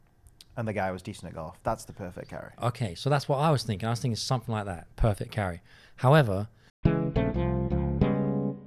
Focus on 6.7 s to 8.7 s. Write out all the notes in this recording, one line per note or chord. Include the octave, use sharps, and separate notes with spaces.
C#3 E3 G#3
A#1 C#3 A3 C4
C2 F3
C#2 F3
C#3 G3 G#3 B3